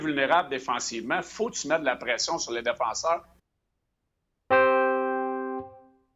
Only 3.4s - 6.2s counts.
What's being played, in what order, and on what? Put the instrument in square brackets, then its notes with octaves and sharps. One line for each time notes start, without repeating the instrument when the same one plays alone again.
[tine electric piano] C4 G4 C5 G5